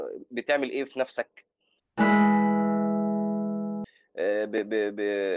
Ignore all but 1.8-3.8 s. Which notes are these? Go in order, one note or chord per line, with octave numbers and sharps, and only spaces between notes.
E3 G#3 B4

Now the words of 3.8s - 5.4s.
آه، ب ب ب